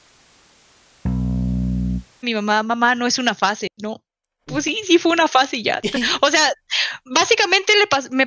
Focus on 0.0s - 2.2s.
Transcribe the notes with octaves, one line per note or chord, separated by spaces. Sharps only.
B1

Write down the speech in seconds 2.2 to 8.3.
mi mamá, mamá, no es una fase, no. Pues sí, sí fue una fase ya. O sea, básicamente le me